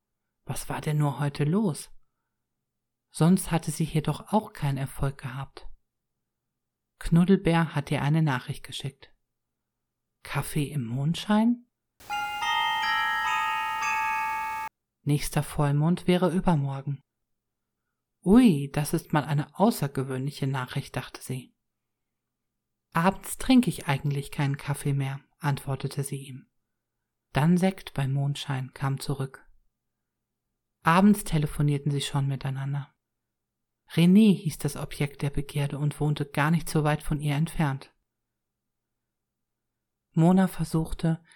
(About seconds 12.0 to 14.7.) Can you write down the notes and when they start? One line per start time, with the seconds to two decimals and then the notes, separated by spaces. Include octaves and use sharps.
12.10 G#5 F6 C7 F7
12.41 A5 A#5 D#6 A#6 C7 G7
12.82 E6 G#6 A#6 D7 F#7
13.24 A5 B5 D#6 C#7 D#7 F7
13.81 A5 D6 G#6 C#7 D#7 E7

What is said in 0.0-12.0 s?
Was war denn nur heute los? Sonst hatte sie hier doch auch keinen Erfolg gehabt. Knuddelbär hat ihr eine Nachricht geschickt. Kaffee im Mondschein?